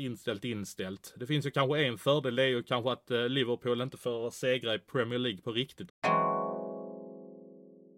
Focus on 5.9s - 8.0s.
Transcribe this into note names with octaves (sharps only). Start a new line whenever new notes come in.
E3 F#3 G#3 C4 F#4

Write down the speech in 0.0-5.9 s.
inställt, inställt. Det finns ju kanske en fördel. Det är ju kanske att Liverpool inte får segra i Premier League på riktigt